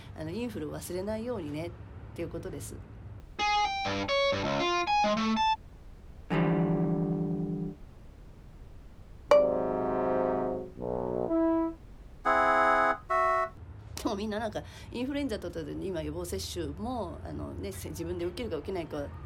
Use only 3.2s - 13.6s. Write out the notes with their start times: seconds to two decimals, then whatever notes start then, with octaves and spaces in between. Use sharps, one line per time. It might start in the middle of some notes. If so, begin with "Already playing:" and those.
3.39 G#4
3.65 G5
3.85 G2
4.09 C#5
4.32 G2
4.44 C#2
4.60 F4
4.87 G#5
5.04 G#3
5.17 A3
5.37 A5
6.30 D3 E3 F3 G3
9.31 G#2 C3 F#3 D5
10.77 B1
11.29 E4
12.25 C4 E4 G#4 F#5
13.10 F#4 E5